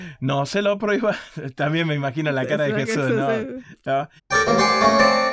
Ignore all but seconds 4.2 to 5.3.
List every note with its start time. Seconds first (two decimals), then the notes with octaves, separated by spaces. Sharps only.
4.31 A4 A#4 D5 G5
4.47 A1 A#3
4.58 G4 C5 D5 F#5 G#5
4.81 A3 A#3 C#4
4.99 C4 D5 F#5 A5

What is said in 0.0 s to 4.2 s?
no se lo prohíban. También me imagino la cara de Jesús, ¿no?